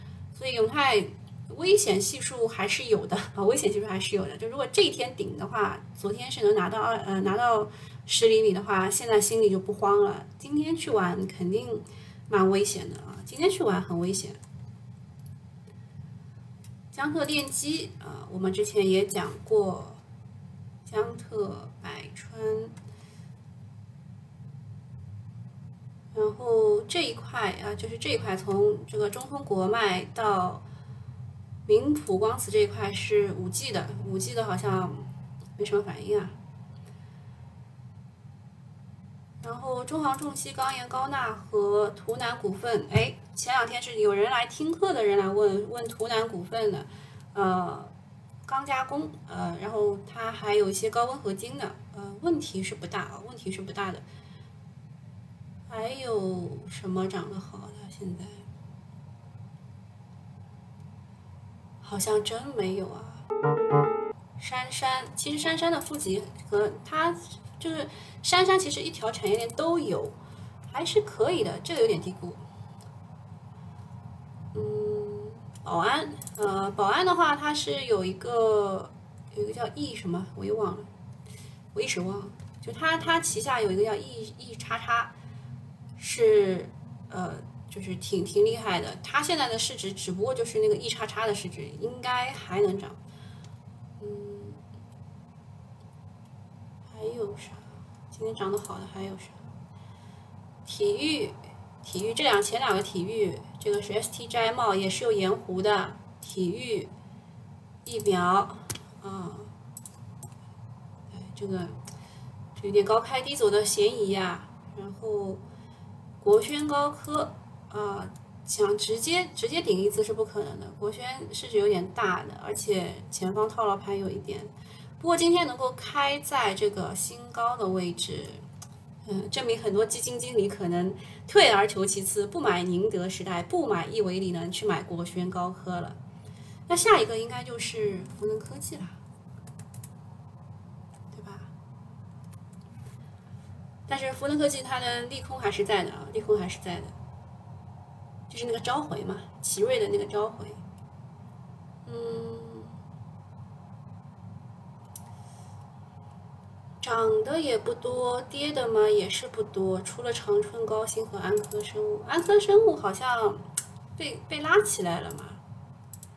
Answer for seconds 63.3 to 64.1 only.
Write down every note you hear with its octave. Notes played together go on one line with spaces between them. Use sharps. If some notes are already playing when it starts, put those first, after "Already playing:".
Already playing: G#4 A4
D3 A#4
A4
D3 G#4
A4